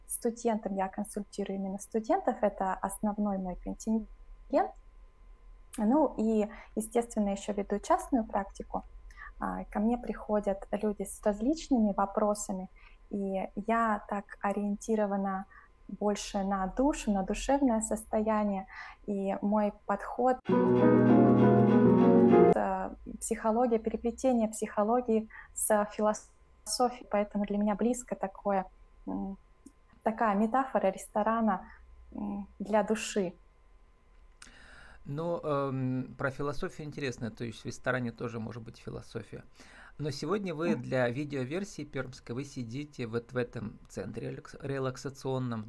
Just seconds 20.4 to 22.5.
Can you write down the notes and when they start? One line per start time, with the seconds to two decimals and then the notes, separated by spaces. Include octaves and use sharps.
20.49 F#3 B3
20.64 B2
20.79 G#3 B3 D#4
20.94 B2
21.09 G#3 C#4 F4
21.25 B2
21.40 G#3 B3 F4 B4
21.55 A#2
21.70 G#3 B3
21.85 F#3
22.00 A#3 C#4
22.16 A#2
22.31 F3 A#3 F4 G#4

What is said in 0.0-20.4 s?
студентам, я консультирую именно студентов, это основной мой контингент. Ну и, естественно, еще веду частную практику. А, ко мне приходят люди с различными вопросами, и я так ориентирована больше на душу, на душевное состояние. И мой подход